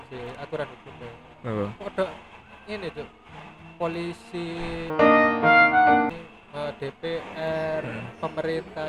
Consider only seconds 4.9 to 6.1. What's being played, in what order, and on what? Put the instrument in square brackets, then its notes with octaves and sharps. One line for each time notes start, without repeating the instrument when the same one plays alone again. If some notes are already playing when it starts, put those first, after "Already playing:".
Already playing: [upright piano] D#3
[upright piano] A#3 D4 [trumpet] D#5
[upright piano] D#3 [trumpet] F5
[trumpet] F#5
[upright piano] A#3 D4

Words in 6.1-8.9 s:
eh, DPR Hmm. pemerintah